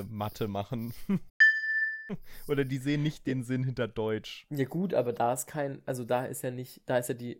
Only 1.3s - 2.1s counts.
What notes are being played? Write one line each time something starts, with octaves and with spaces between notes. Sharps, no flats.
A6